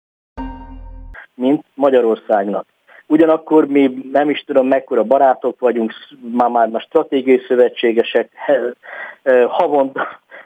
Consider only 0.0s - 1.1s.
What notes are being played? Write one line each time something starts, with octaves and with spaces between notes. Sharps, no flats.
E1 C4 A#5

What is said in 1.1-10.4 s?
mint Magyarországnak. Ugyanakkor mi nem is tudom mekkora barátok vagyunk, már már, már stratégiai szövetségesek, havonta,